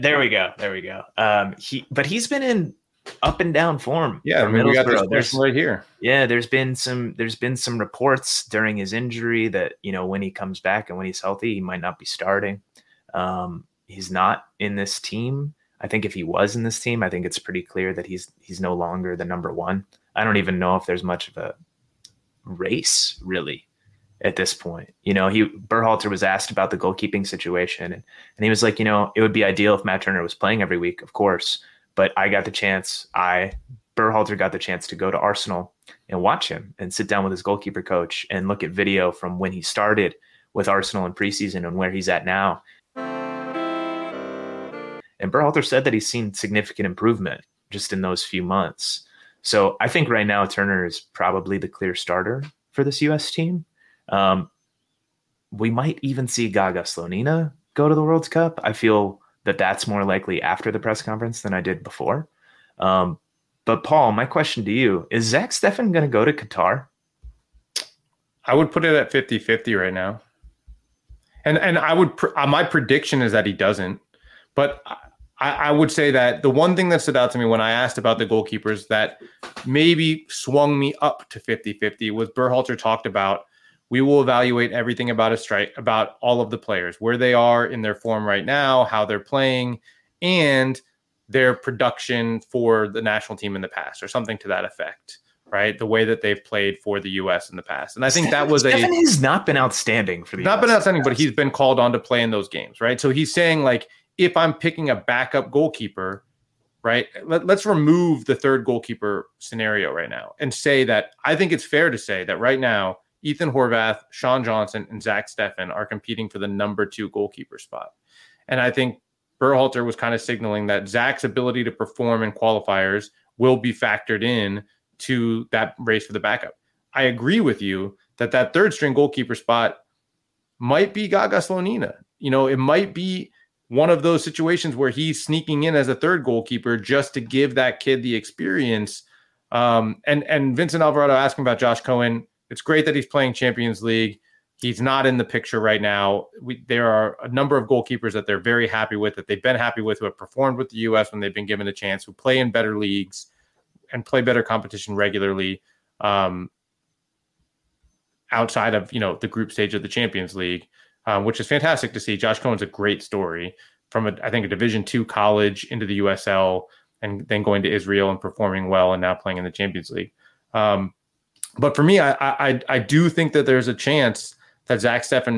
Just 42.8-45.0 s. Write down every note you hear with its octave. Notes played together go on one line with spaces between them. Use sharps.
D3 F3 A3 C4
F3 G#3 C4 E4
G2 D#3 G3 C4 E4
D3 F3 A#3 D4